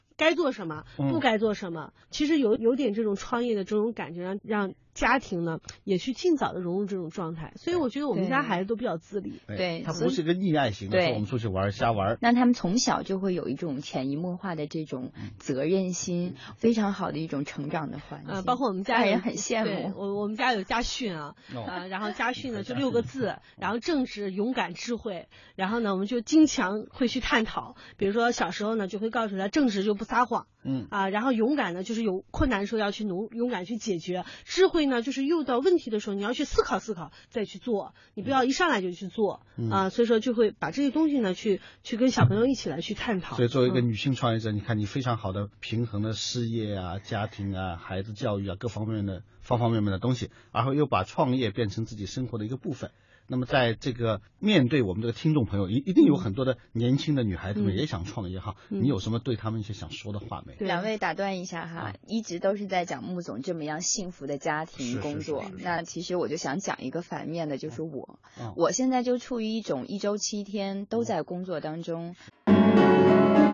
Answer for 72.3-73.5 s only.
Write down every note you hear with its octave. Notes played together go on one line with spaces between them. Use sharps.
G#2 F#3 A3 C#4
C#3 F#3 C#4 F#4
G#3 C#4 E4
G#3 D4 G#4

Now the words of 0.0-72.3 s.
该做什么，不该做什么。其实有有点这种创业的这种感觉，让让。家庭呢，也去尽早的融入这种状态，所以我觉得我们家孩子都比较自理。对，他不是一个溺爱型的，说我们出去玩瞎玩。那他们从小就会有一种潜移默化的这种责任心，非常好的一种成长的环境。呃，包括我们家人很羡慕。我我们家有家训啊，啊，然后家训呢就六个字，然后正直、勇敢、智慧。然后呢，我们就经常会去探讨，比如说小时候呢就会告诉他，正直就不撒谎，嗯。啊，然后勇敢呢就是有困难的时候要去努勇敢去解决，智慧呢就是遇到问题的时候你要去思考思考再去做，你不要一上来就去做啊，所以说就会把这些东西呢去去跟小朋友一起来去探讨。所以作为一个女性创业者，你看你非常好的平衡了事业啊、家庭啊、孩子教育啊各方面的方方面面的东西，然后又把创业变成自己生活的一个部分。那么，在这个面对我们这个听众朋友，一一定有很多的年轻的女孩子们也想创业哈。你有什么对他们一些想说的话没？两位打断一下哈，一直都是在讲穆总这么样幸福的家庭工作。那其实我就想讲一个反面的，就是我，我现在就处于一种一周七天都在工作当中，